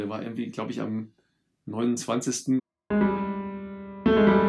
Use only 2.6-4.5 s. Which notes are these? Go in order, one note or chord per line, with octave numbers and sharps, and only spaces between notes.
G#3
G3
A3
G#3
G3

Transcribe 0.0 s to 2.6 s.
Der war irgendwie, glaube ich, am 29.